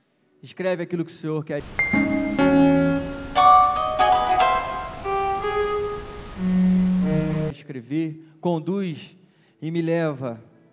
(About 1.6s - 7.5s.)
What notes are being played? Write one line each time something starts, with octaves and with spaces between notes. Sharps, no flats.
C7
G#3 C#4 D#4
E2 C#4 F#4 A5
D5 F#5 C#6 D6
D#5
F#4 G#4 D#5 G#5
B4 D#5
E4 F#4 G#4
C5 E5 F5
G4
G#4
F#3
D#3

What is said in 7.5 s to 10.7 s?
escrever, conduz e me leva,